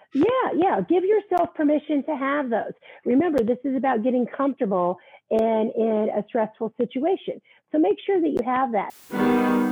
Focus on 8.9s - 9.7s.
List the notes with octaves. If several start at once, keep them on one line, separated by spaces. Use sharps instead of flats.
D#3 G3 B3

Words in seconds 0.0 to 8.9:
yeah, yeah, give yourself permission to have those. Remember, this is about getting comfortable in, in a stressful situation. So make sure that you have that.